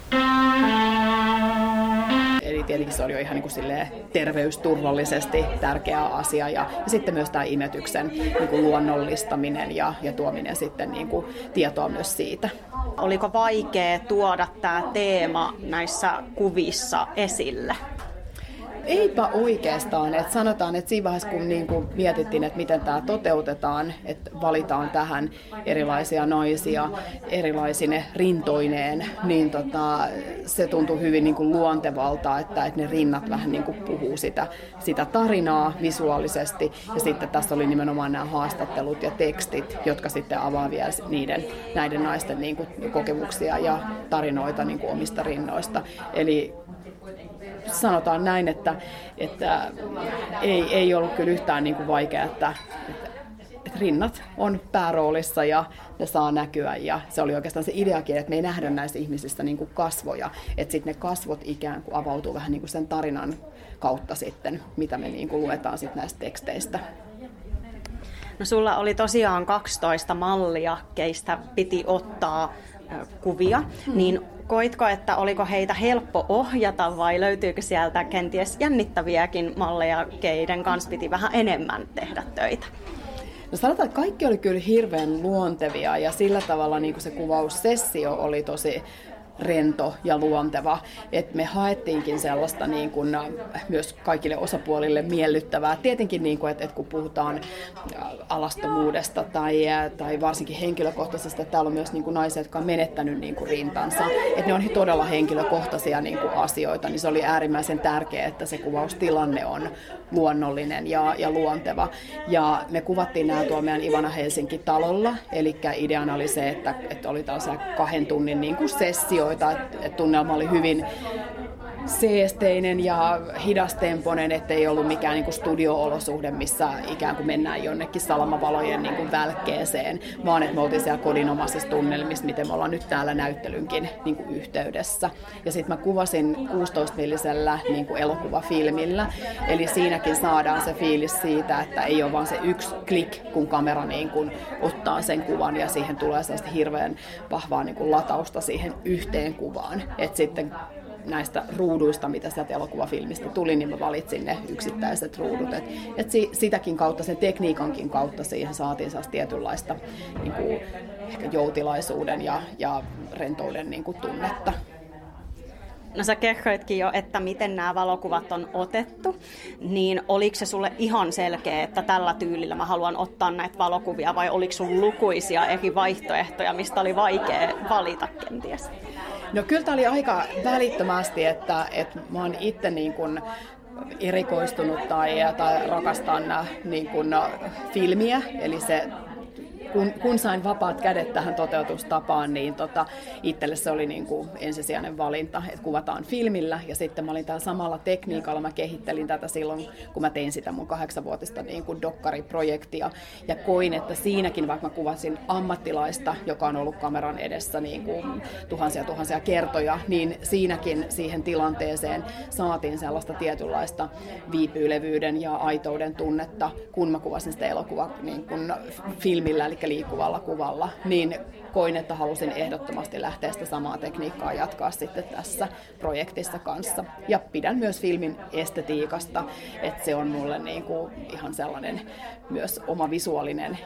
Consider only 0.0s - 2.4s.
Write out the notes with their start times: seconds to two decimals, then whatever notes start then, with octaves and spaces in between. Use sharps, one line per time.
0.13 C4
0.62 A3
2.10 C4